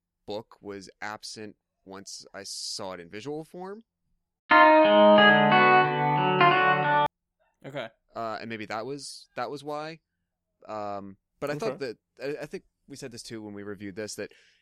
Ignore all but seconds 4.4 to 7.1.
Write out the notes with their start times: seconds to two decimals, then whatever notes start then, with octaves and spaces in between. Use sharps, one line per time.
4.51 D#4 F4
4.85 G#3
5.18 D3 G#4
5.51 B3 F#4
5.84 D3
6.17 F#3
6.41 F4
6.51 D3 F#4
6.84 D4